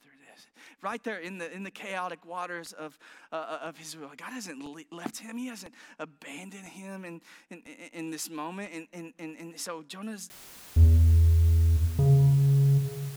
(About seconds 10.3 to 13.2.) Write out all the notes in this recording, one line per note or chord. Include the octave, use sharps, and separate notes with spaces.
E2
C#3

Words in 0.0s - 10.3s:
through this. Right there in the, in the chaotic waters of, uh, uh of his will. God hasn't left him, he hasn't abandoned him in, in, in this moment. And, and, and, and so Jonah's